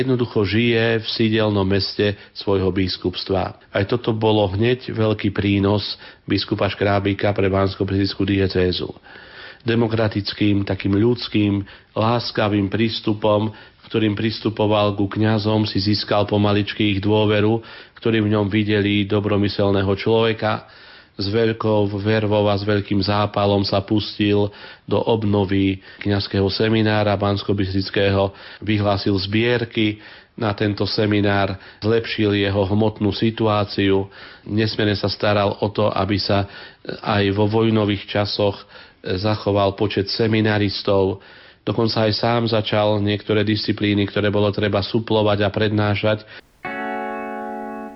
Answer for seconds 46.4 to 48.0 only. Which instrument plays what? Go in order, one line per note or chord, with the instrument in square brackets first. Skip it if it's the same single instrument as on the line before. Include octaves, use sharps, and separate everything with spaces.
[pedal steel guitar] A3 C#4 F#4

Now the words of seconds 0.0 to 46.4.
jednoducho žije v sídelnom meste svojho biskupstva. Aj toto bolo hneď veľký prínos biskupa Škrábika pre bansko diecézu demokratickým, takým ľudským, láskavým prístupom, ktorým pristupoval ku kňazom, si získal pomaličky ich dôveru, ktorí v ňom videli dobromyselného človeka, s veľkou vervou a s veľkým zápalom sa pustil do obnovy kňazského seminára bansko vyhlásil zbierky. Na tento seminár, zlepšil jeho hmotnú situáciu, nesmierne sa staral o to, aby sa aj vo vojnových časoch zachoval počet seminaristov, dokonca aj sám začal niektoré disciplíny, ktoré bolo treba suplovať a prednášať